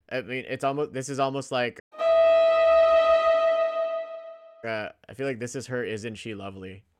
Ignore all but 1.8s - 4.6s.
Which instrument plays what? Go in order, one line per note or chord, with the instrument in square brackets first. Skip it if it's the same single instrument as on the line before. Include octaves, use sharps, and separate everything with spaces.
[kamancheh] D#5 E5